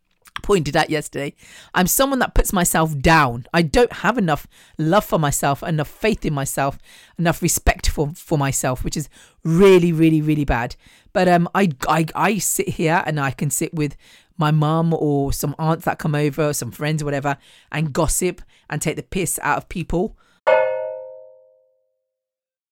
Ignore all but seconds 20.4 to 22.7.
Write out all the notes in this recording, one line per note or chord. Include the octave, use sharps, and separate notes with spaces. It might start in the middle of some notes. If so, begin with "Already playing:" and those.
C5 C#5 D#5 G5 A5 A#5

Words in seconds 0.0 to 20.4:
pointed out yesterday i'm someone that puts myself down. I don't have enough love for myself enough faith in myself enough respect for for myself which is really really really bad. But um i i, I sit here and i can sit with my mum or some aunts that come over some friends or whatever and gossip and take the piss out of people.